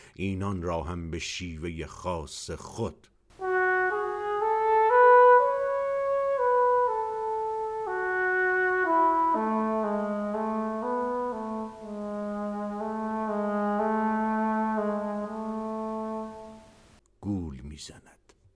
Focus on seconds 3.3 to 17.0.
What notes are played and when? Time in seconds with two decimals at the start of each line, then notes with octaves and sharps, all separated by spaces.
3.42 F#4
3.92 G#4
4.41 A4
4.91 B4
5.40 C#5
6.38 B4
6.88 A4
7.87 F#4
8.86 E4
9.35 A3
9.84 G#3
10.34 A3
10.83 B3
11.32 A3
11.82 G#3
12.81 A3
13.30 G#3
13.79 A3
14.78 G#3
15.27 A3